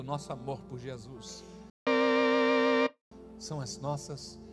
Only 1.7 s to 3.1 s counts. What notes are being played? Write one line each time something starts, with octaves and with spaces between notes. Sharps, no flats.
C4 A#4 D5